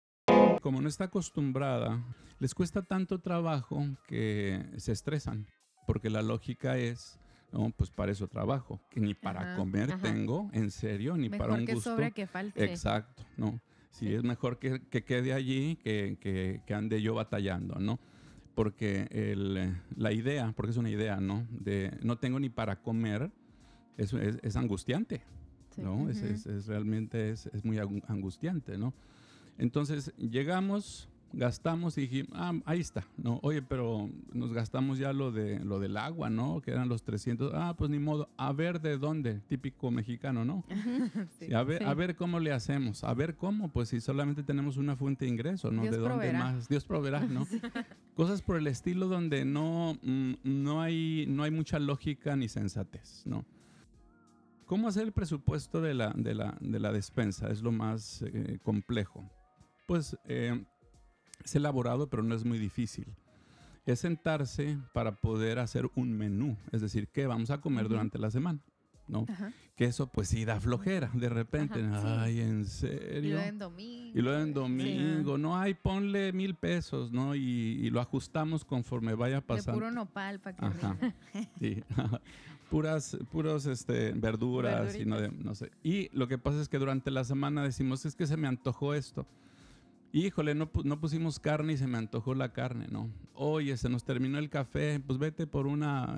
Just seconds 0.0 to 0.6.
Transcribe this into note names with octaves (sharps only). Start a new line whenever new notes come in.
F3 G#3 B3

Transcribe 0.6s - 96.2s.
como no está acostumbrada, les cuesta tanto trabajo que se estresan, porque la lógica es, no, pues para eso trabajo, que ni para comer tengo, en serio, ni para un que gusto. Sobre que falte. Exacto, no. Sí, es mejor que, quede allí que, que, que ande yo batallando, ¿no? porque el, la idea, porque es una idea, ¿no? De no tengo ni para comer, es, es, angustiante, ¿no? es, realmente es, muy angustiante, ¿no? Entonces llegamos gastamos y dije, ah, ahí está, ¿no? Oye, pero nos gastamos ya lo, de, lo del agua, ¿no? Que eran los 300, ah, pues ni modo, a ver de dónde, típico mexicano, ¿no? a, ver, a ver cómo le hacemos, a ver cómo, pues si solamente tenemos una fuente de ingreso, ¿no? de dónde más, Dios proveerá, ¿no? Cosas por el estilo donde no, mm, no, hay, no hay mucha lógica ni sensatez, ¿no? ¿Cómo hacer el presupuesto de la, de la, de la despensa? Es lo más eh, complejo. Pues eh, es elaborado, pero no es muy difícil. Es sentarse para poder hacer un menú, es decir, qué vamos a comer durante la semana. ¿no? Que eso pues sí da flojera de repente. Ay, en serio. Y luego en domingo. Y luego en domingo. No, hay, ponle mil pesos, ¿no? Y, lo ajustamos conforme vaya pasando. De puro nopal para que Ajá. sí. Puras, puros este, verduras y no, no sé. Y lo que pasa es que durante la semana decimos, es que se me antojó esto. Híjole, no, no, pusimos carne y se me antojó la carne, ¿no? Oye, se nos terminó el café, pues vete por una,